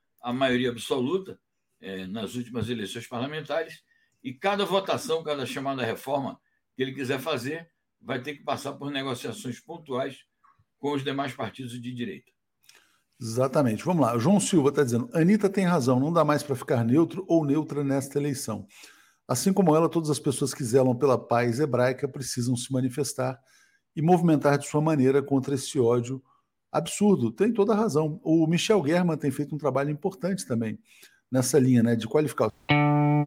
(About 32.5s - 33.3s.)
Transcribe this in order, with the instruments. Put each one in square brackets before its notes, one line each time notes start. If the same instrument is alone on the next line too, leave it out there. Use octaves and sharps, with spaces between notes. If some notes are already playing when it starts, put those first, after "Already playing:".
[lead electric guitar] D3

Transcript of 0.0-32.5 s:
a maioria absoluta é, nas últimas eleições parlamentares e cada votação, cada chamada reforma que ele quiser fazer, vai ter que passar por negociações pontuais com os demais partidos de direita. Exatamente. Vamos lá. João Silva está dizendo: Anitta tem razão, não dá mais para ficar neutro ou neutra nesta eleição. Assim como ela, todas as pessoas que zelam pela paz hebraica precisam se manifestar e movimentar de sua maneira contra esse ódio absurdo. Tem toda a razão. O Michel German tem feito um trabalho importante também nessa linha, né, de qualificar.